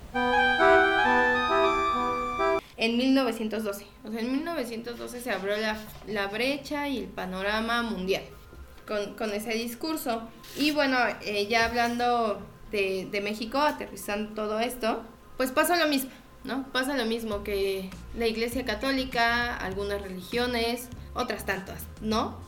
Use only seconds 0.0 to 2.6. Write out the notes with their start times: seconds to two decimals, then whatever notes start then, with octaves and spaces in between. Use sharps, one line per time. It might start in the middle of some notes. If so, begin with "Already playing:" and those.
0.15 B3 G5
0.32 G#5
0.38 G5
0.59 E4 G4 F#5
0.82 G5
0.98 G#5
1.04 B3 A5
1.34 D#6
1.49 E4 G4
1.64 D6
1.94 B3
2.39 E4 G4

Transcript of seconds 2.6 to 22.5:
en 1912. O sea, en 1912 se abrió la, brecha y el panorama mundial con, ese discurso. Y bueno, eh, ya hablando de, de México, aterrizando todo esto, pues pasa lo mismo, ¿no? Pasa lo mismo que la Iglesia Católica, algunas religiones, otras tantas, ¿no?